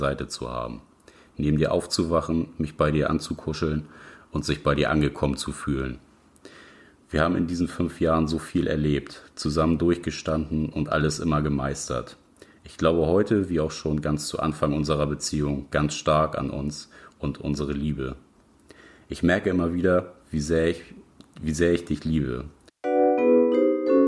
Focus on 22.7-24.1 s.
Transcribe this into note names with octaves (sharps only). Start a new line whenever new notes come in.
D4 F#4 B4 D5 F#5
B3 E4 G#4 B4
D#4 G4 C5
C#4 F#4 A4 C5